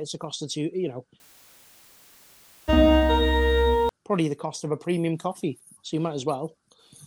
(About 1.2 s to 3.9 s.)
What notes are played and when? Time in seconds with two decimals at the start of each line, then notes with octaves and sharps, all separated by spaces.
2.69 C2 B3 D#4
3.09 A#4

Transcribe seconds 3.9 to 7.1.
probably the cost of a premium coffee. So you might as well.